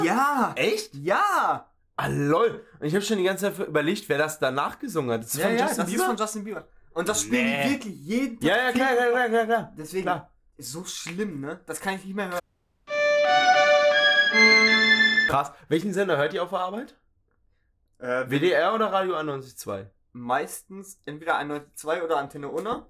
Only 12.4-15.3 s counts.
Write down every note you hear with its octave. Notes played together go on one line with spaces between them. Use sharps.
D5
F#5
D5
G#6
A3 C7
A6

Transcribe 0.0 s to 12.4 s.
Ja! Echt? Ja! Ah, lol. Und ich habe schon die ganze Zeit überlegt, wer das danach gesungen hat. Ist das Ja, von ja, Justin das Bieber? ist von Justin Bieber. Und das spielen Nee. die wirklich jeden Tag. ja, ja, klar, klar, klar, klar, klar. Deswegen, Klar. ist so schlimm, ne? Das kann ich nicht mehr hören.